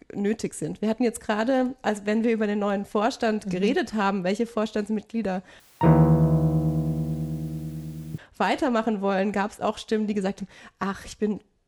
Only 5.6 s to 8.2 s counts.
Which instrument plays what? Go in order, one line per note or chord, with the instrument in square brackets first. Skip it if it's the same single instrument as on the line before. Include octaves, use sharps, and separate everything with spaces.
[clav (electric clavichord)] D#2 E3 A#5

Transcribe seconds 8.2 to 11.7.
weitermachen wollen, gab es auch Stimmen, die gesagt haben, ach, ich bin